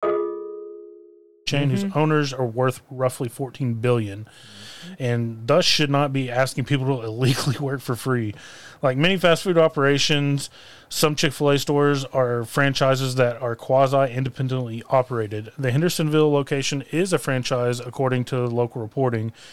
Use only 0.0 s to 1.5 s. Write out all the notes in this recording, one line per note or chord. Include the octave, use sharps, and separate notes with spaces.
F4 G#4 A4 D#5 D#6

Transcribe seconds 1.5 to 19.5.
chain whose owners are worth roughly 14 billion, and thus should not be asking people to illegally work for free. Like many fast food operations, some Chick fil A stores are franchises that are quasi independently operated. The Hendersonville location is a franchise, according to local reporting.